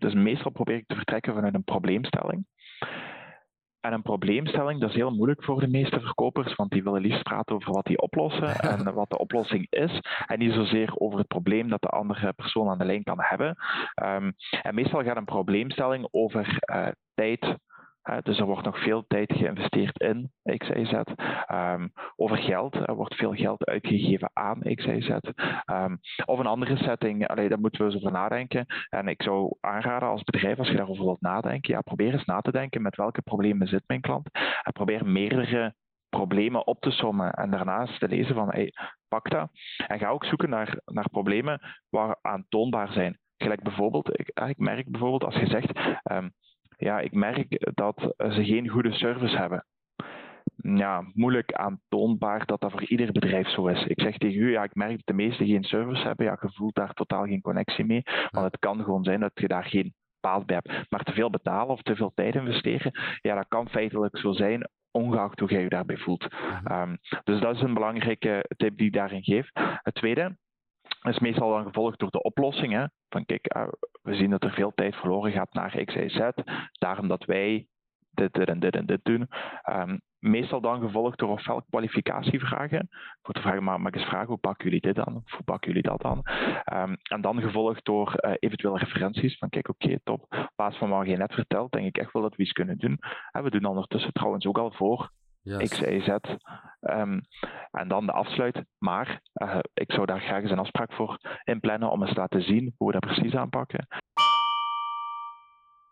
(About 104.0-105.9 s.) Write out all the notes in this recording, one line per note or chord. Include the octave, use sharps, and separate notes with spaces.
A#5 D6 D7 F#7 G7